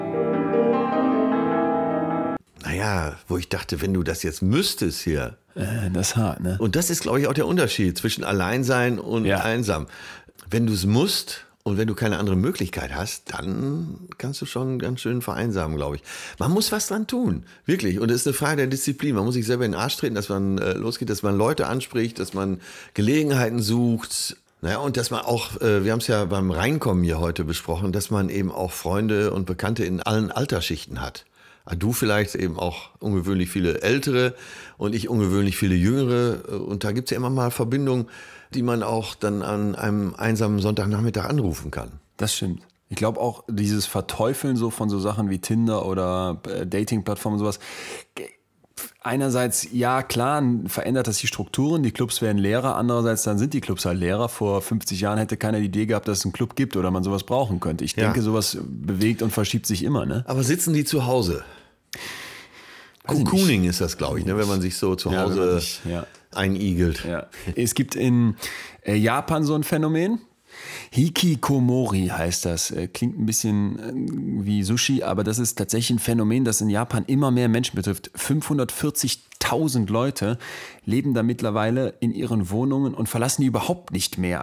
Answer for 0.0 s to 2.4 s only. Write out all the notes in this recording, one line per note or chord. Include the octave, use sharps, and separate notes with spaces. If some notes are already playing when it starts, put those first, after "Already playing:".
Already playing: E3 G3
A#3
G3
A#3
C4
D#4
A3
E3
E3
E3
D#4
E3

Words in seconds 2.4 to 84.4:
naja, wo ich dachte, wenn du das jetzt müsstest hier. Äh, das ist hart, ne? Und das ist, glaube ich, auch der Unterschied zwischen Alleinsein und ja. einsam. Wenn du es musst, und wenn du keine andere Möglichkeit hast, dann kannst du schon ganz schön vereinsamen, glaube ich. Man muss was dran tun, wirklich. Und es ist eine Frage der Disziplin. Man muss sich selber in den Arsch treten, dass man äh, losgeht, dass man Leute anspricht, dass man Gelegenheiten sucht. Naja, und dass man auch, äh, wir haben es ja beim Reinkommen hier heute besprochen, dass man eben auch Freunde und Bekannte in allen Altersschichten hat. Ah, du vielleicht eben auch ungewöhnlich viele Ältere und ich ungewöhnlich viele Jüngere. Und da gibt es ja immer mal Verbindungen, die man auch dann an einem einsamen Sonntagnachmittag anrufen kann. Das stimmt. Ich glaube auch dieses Verteufeln so von so Sachen wie Tinder oder äh, Dating-Plattformen und sowas. Einerseits, ja klar, verändert das die Strukturen, die Clubs werden leerer, andererseits dann sind die Clubs halt leerer. Vor 50 Jahren hätte keiner die Idee gehabt, dass es einen Club gibt oder man sowas brauchen könnte. Ich ja. denke, sowas bewegt und verschiebt sich immer. Ne? Aber sitzen die zu Hause? Cocooning ist das, glaube ich, ne? wenn man sich so zu Hause sich, einigelt. Es gibt in äh, Japan so ein Phänomen, Hikikomori heißt das. Äh, klingt ein bisschen äh, wie Sushi, aber das ist tatsächlich ein Phänomen, das in Japan immer mehr Menschen betrifft. 540.000 Leute leben da mittlerweile in ihren Wohnungen und verlassen die überhaupt nicht mehr.